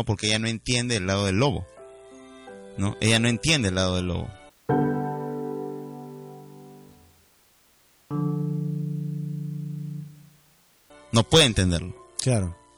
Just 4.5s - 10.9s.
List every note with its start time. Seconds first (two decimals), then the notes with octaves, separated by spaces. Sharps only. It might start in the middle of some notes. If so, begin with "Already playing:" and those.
4.69 D3 G3 B3 A4 F#5 G6
8.11 D3 F3